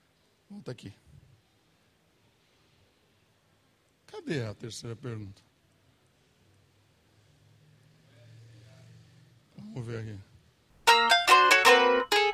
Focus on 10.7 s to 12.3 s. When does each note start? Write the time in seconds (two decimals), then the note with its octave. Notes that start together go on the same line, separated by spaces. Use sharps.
10.87 A#3 A#5 E6
11.10 F5 G6
11.28 D4 F#4 B4 C5
11.51 F#4 A4 C#5
11.65 A#3 C4 F#4 B4
12.12 G#4 A4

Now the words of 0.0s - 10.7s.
Volta aqui. Cadê a terceira pergunta? Vamos ver